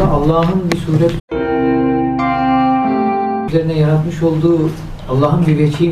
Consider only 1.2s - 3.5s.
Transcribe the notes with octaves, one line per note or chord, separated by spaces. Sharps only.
A#1 D#2 C3 C4 E4 A#4
C4 F5 C6 D6
G2 A3 G4